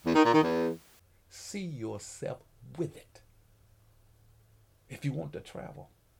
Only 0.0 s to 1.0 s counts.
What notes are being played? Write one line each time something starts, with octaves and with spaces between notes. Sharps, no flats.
E2
D#3
A#2
D#3
E2